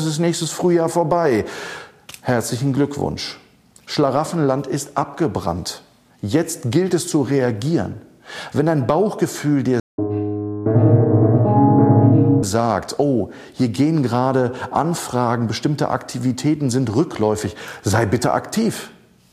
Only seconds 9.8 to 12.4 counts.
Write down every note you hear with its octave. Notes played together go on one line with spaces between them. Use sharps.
G#2
A2
B2
D#3
B2
A2
G#2
A2
B2
G#3
C#3
D#3
A2
B2
C#3
D#3
C#3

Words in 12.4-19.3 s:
sagt, oh, hier gehen gerade Anfragen, bestimmte Aktivitäten sind rückläufig, sei bitte aktiv.